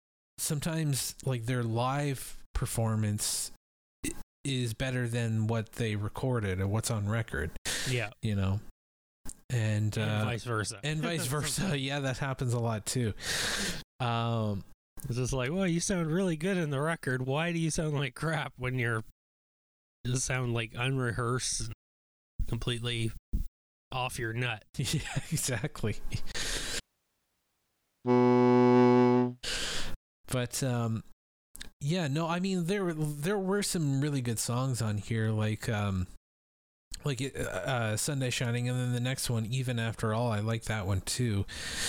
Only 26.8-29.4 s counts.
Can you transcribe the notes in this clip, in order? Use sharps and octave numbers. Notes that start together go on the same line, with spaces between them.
B2